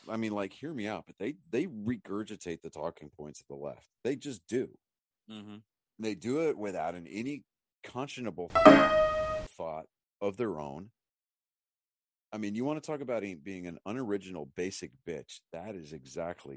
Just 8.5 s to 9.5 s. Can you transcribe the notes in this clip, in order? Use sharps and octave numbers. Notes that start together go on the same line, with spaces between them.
E5
D#2 D#3 G#3 C#4 E4 D#5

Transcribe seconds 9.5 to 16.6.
thought of their own. I mean, you want to talk about being an unoriginal basic bitch? That is exactly